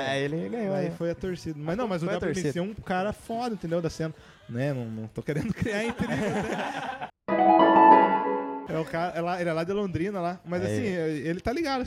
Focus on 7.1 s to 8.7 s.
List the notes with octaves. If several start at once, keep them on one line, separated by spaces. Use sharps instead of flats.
E4 G#4 B4 D#5
F#5
G#5
C#4 E4 A4 B5
A5
C#4 G#4 B4 B5